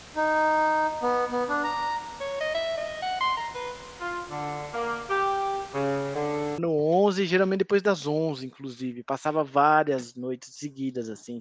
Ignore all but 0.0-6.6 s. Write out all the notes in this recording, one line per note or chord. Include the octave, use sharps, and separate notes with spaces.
D#4
B3
B3
D4
A#5
C#5
D#5
E5
D#5
F#5
C6
A#5
B4
F4
D3
A#3
G4
C#3
D3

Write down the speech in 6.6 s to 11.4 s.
no 11, geralmente depois das 11, inclusive. Passava várias noites seguidas, assim,